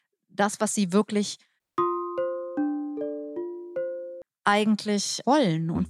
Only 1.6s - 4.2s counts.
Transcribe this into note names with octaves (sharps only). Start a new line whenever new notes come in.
F4 C6 D#6
C5
D4
A4 D5
F4
C5